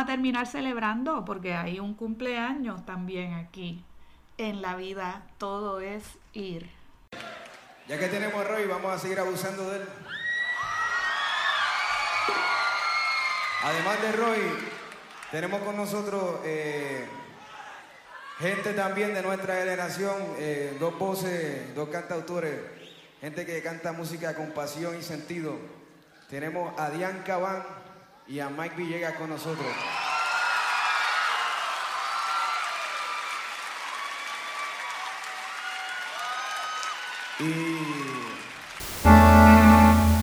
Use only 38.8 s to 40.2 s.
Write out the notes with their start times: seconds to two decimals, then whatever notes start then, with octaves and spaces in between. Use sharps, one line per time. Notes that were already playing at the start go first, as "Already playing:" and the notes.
39.05 E2 A3 C#4 D4